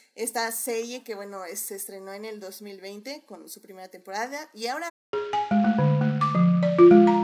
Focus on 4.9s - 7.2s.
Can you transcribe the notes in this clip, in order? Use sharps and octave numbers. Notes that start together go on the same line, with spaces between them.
G#4
G#5
G#3
A3
D3
A3
D6
F3
D5
F4
G#3
A#5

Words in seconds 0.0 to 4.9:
esta serie que bueno, se estrenó en el 2020 con su primera temporada y ahora